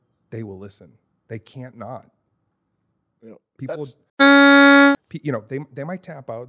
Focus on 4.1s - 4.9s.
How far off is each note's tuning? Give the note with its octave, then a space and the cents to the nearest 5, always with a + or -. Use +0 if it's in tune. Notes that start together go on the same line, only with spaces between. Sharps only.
C#4 +20